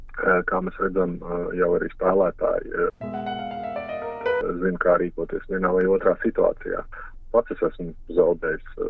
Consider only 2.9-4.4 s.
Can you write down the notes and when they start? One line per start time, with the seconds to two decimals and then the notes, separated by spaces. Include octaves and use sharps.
3.00 B2 G#3 E5
3.14 F#5
3.26 F#5
3.39 F5
3.51 F5
3.63 E5
3.76 D5
3.89 D#5
4.02 A#4
4.21 A#4
4.26 B4